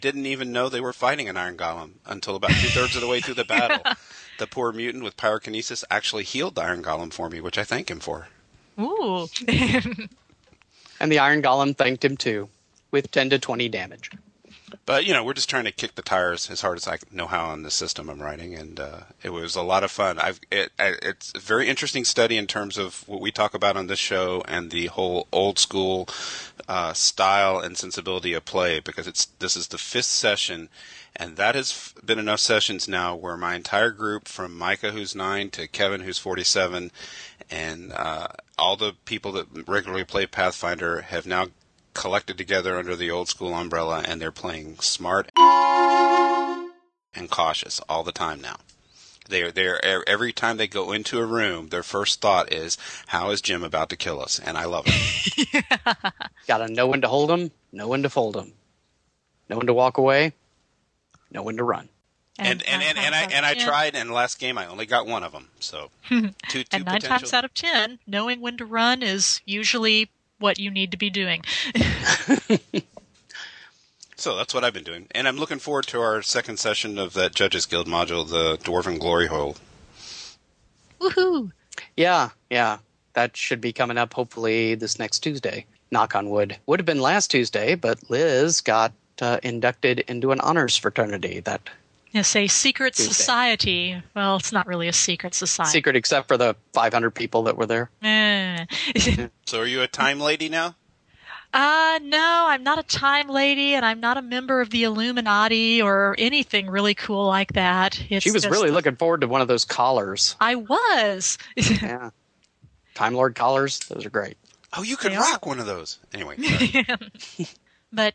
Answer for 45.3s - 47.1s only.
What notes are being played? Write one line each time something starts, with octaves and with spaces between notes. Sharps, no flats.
C#4 F4 B5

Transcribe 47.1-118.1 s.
and cautious all the time now. They're they're every time they go into a room, their first thought is, "How is Jim about to kill us?" And I love it. Got to know when to hold them, know when to fold them, know when to walk away, know when to run. and and and, and I and I tried, and last game I only got one of them. So two two and nine potential. times out of ten knowing when to run is usually what you need to be doing So that's what I've been doing, and I'm looking forward to our second session of that Judges Guild module, the Dwarven Glory Hole. woohoo Yeah, yeah. That should be coming up hopefully this next Tuesday. Knock on wood. Would have been last Tuesday, but Liz got uh, inducted into an honors fraternity. That Yes, a secret Tuesday. society. Well, it's not really a secret society. secret, except for the 500 people that were there. Eh. So are you a time lady now? Uh, no, I'm not a time lady, and I'm not a member of the Illuminati or anything really cool like that. It's she was just- really looking forward to one of those collars. I was. Yeah, Time Lord collars. Those are great. Oh, you could They rock one of those. Anyway. But